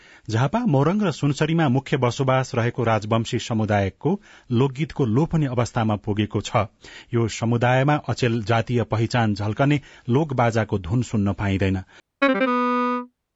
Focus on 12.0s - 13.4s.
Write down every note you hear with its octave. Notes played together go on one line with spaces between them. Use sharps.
C#4
C4
G3
C4
B3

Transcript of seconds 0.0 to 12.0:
झापा मोरङ र सुनसरीमा मुख्य बसोबास रहेको राजवंशी समुदायको लोकगीतको लोप हुने अवस्थामा पुगेको छ। यो समुदायमा अचेल जातीय पहिचान झल्कने लोक बाजाको धुन सुन्न पाइँदैन।